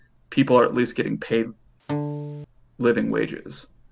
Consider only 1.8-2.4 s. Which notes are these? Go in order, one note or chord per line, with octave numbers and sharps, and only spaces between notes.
D3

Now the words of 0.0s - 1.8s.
people are at least getting paid